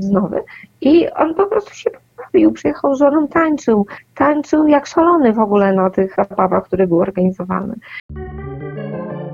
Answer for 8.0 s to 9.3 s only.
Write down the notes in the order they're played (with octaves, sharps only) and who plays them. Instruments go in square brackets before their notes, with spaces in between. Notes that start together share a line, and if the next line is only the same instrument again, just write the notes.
[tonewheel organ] D2
F#4
D2
G4
C#3
D3 G4
G#3 C#5
F3 C5
D3 D5